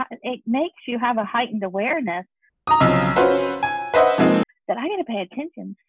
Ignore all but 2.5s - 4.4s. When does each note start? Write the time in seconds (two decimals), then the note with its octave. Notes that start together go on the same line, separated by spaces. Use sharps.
2.67 A#5 D#6
2.80 B1 C#3 F3 C4 D#5 E6
3.16 C#4 F4 F#4 B4 C5
3.63 G#5
3.94 B4 C5 D#5 E5 F#5
4.18 F3 G#3 A#3 C4 D#4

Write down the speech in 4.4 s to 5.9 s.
that I got to pay attention.